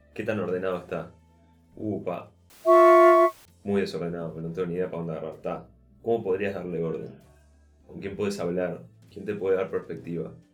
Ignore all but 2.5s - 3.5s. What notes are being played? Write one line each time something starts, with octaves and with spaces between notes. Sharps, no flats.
F4 E5 C#6